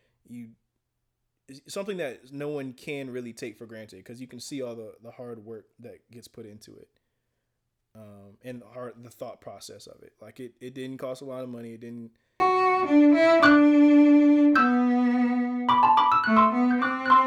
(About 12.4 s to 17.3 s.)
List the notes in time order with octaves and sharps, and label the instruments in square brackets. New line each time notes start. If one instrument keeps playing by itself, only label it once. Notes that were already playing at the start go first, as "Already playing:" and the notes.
Already playing: [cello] F#4
D4
E4
[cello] D4 [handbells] D6 F#6
[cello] B3 [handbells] E6 G6
[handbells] B5 D6
A5 C6
B5 D6
E6
[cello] A3 [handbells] F#6
[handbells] C6 E6
[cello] B3
[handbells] G6
[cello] C4 [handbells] D6 F#6
[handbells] F#6
C6 E6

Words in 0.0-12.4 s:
you something that no one can really take for granted because you can see all the the hard work that gets put into it. Um, and the hard the thought process of it. Like it, it didn't cost a lot of money. It didn't